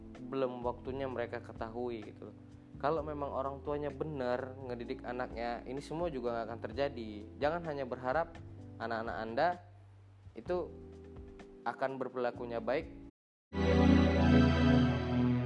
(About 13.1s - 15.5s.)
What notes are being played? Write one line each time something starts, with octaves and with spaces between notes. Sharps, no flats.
E2 G3 B3 C#4 B6
E2 C#3 B3 E5 G6
B2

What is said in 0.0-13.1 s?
belum waktunya mereka ketahui gitu loh kalau memang orang tuanya benar ngedidik anaknya ini semua juga nggak akan terjadi. Jangan hanya berharap anak-anak anda itu akan berperilakunya baik